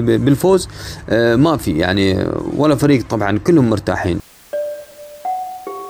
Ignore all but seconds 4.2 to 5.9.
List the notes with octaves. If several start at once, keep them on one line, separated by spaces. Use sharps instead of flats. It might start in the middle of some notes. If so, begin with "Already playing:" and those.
D5
F#5
G4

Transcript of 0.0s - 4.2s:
بالفوز آه ما في. يعني ولا فريق طبعا كلهم مرتاحين.